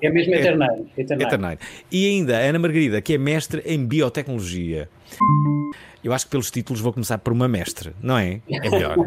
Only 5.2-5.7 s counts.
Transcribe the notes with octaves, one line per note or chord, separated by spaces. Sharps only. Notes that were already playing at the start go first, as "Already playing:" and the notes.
Already playing: G#3 C6
D3
D4